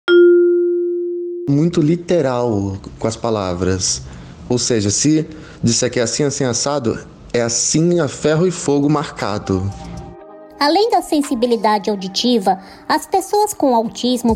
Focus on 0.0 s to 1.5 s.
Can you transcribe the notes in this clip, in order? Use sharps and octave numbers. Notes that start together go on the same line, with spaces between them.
F4